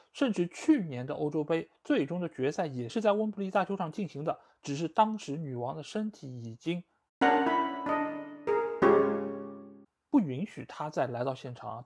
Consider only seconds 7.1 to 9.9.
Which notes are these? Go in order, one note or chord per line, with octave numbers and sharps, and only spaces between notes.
C#4 D4 A#4 F#5 A#5
E4 B5
D4 D#5
G#4 A#4
G#3 C#4 F4 G4 C#5